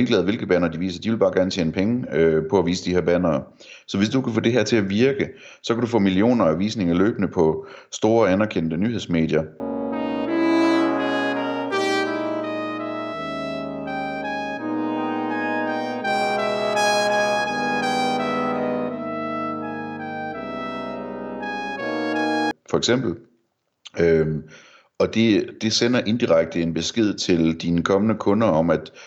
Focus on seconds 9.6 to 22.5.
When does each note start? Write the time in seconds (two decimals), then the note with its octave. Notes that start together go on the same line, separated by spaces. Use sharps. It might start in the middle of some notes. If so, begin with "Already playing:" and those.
Already playing: C#2 B2 A#3 C#4
9.92 D#4
10.27 B2 G#3 C#4 E4
10.99 G#4
11.35 A#4
11.71 A#2 G#3 D#4 G4
12.07 E4
12.43 D#5
12.79 E5
13.15 D#2 D#3 G#3 C#4
13.87 G5
14.23 G#5
14.59 A#2 G#3 B3 D#4
14.94 G5
15.31 G#5
15.66 G5
16.02 C#2 B2 G#3 G5
16.38 E5
16.74 G#5
17.11 G#5
17.46 G2 D#3 G#3 B3 G#5
17.82 G5
18.18 E5
18.54 D#5
18.90 G#2 D#3 A#3 D#4 E5
19.62 G#5
19.98 G5
20.34 C#2 C#3 G3 B3 D#4 E5
21.42 G#5
21.78 B2 A#3 D#4 C#5
22.14 G#5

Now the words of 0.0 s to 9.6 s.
ligeglade, hvilke banner de viser. De vil bare gerne tjene penge øh, på at vise de her banner. Så hvis du kan få det her til at virke, så kan du få millioner af visninger løbende på store anerkendte nyhedsmedier,